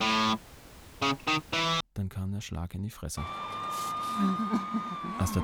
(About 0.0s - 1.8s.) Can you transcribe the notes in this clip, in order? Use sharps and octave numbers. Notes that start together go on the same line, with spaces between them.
A2
C#3
D#3
E3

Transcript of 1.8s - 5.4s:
dann kam der Schlag in die Fresse. Erster